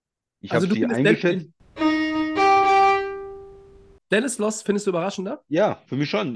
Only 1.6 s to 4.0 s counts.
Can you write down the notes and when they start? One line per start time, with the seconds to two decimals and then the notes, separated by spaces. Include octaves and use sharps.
1.78 D#4
2.37 G4
2.66 G4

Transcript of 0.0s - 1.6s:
Ich Also habe du sie eingeschätzt.